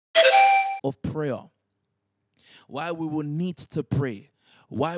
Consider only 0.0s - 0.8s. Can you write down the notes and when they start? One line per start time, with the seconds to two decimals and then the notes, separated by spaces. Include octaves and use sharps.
0.16 E5
0.24 C5
0.32 G5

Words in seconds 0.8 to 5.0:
of prayer. Why we will need to pray. Why